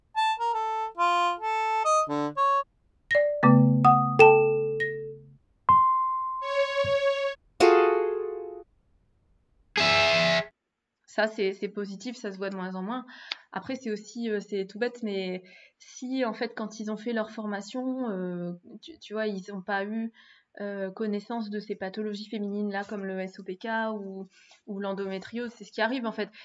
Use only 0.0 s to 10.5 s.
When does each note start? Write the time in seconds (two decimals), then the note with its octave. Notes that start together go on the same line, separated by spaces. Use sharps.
0.16 A5
0.40 A#4
0.54 A4
0.98 F4
1.40 A4
1.85 D#5
2.09 D3
2.37 C#5
3.11 D5 A#6
3.43 C#3 A3 B3
3.85 F#5 D#6
4.19 A4 G5 A5 E7
4.80 A#6
5.69 C6
6.40 C#5
7.60 F4 F#4 G#4 A4
9.78 G#4 E5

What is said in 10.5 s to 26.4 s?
Ça, c'est positif, ça se voit de moins en moins. Après, c'est aussi, c'est tout bête, mais si en fait, quand ils ont fait leur formation, tu, vois, ils n'ont pas eu euh, connaissance de ces pathologies féminines là comme le SOPK ou, l'endométriose, c'est ce qui arrive en fait.